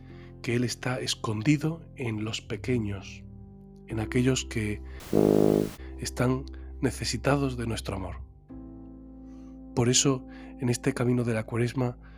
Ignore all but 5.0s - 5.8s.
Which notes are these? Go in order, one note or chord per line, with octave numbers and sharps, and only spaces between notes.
G#1